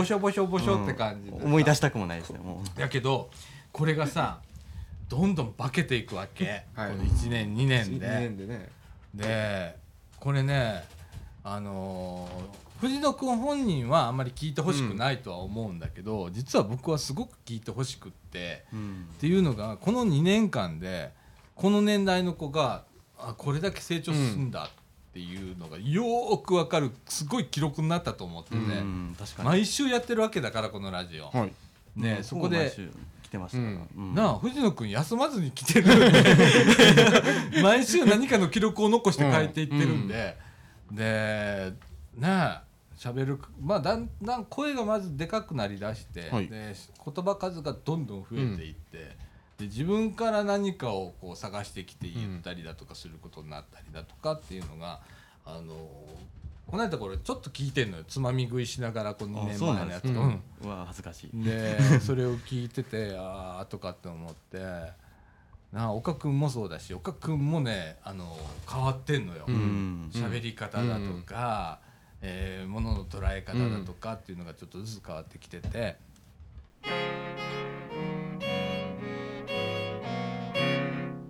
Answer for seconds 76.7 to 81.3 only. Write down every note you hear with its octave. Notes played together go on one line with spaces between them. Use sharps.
C#3 F3 G#3 G#4
C#3 F3 G#3 G#4
D#2 D#3 F#3 A#4
F#2 C#3 G#3 B3 C#5
B2 G#3 C#4
G#2 F3 G#3 B3 C#5
B2 F#3 A#3
C#3 F3 B3 C#5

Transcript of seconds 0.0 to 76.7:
ボショボショボショって感じ思い出したくもないですねもう。やけどこれがさどんどん化けていくわけ、はい。この1年2年で。2年でね。でこれねあのー藤野君本人はあんまり聞いてほしくないとは思うんだけど、実は僕はすごく聞いてほしくって、うん。っていうのがこの2年間で この年代の子があこれだけ成長するんだっっていうのがよーくわかるすごい記録になったと思ってて、うん毎週やってるわけだからこのラジオ、はい。ねうんそこでてましたから、うん。なあ藤野君休まずに来てるんで 毎週何かの記録を残して書いていってるんで、でねえ喋るまあだんだん声がまずでかくなりだして、はい。で言葉数がどんどん増えていって、で自分から何かをこう探してきて言ったりだとかすることになったりだとかっていうのが、あのこの間これちょっと聞いてんのよ。つまみ食いしながらこう2あ年前のやつが。うんうん。うわ恥ずかしい。でそれを聞いててああとかって思って。なあ岡君もそうだし岡君もねあの変わってんのよ。ううん。喋、り方だとか、えーものの捉え方だとかっていうのがちょっとずつ変わってきてて、